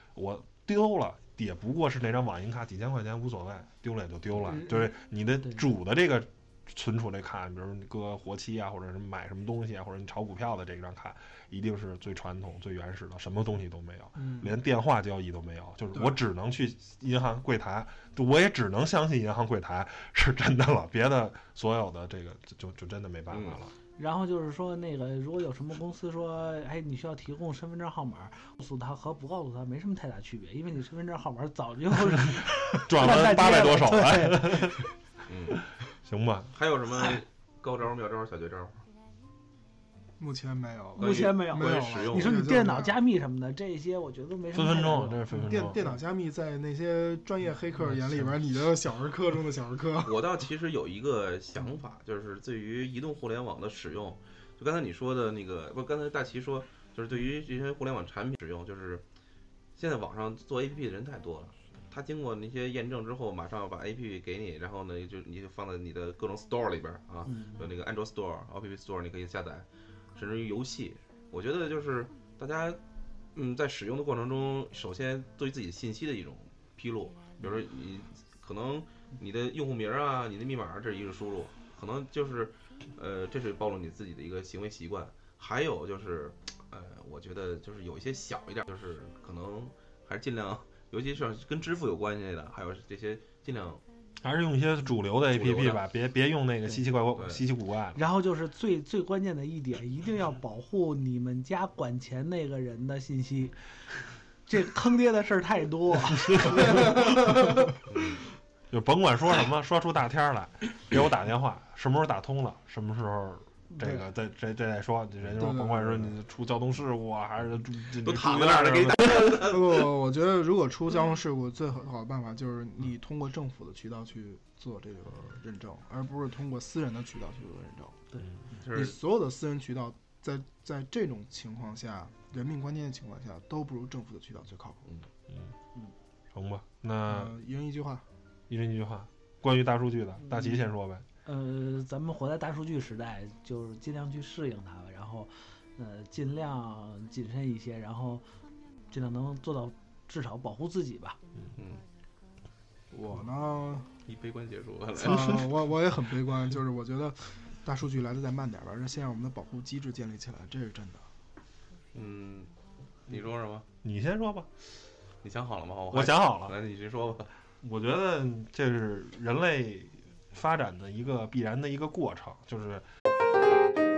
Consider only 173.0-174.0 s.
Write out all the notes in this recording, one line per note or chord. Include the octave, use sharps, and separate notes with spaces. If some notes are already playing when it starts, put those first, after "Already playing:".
C5
A#4
G4
G#4
G4
D#4